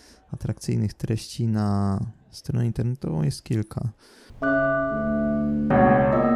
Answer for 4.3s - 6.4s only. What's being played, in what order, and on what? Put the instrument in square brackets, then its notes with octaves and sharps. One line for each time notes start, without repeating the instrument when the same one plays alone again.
[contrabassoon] C#3 [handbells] E5 D6 F#6
[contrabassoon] D2
[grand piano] C#2 B2 [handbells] C#5
[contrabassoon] A#2 [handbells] B3 D#5 E6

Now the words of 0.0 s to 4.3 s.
atrakcyjnych treści na stronę internetową jest kilka.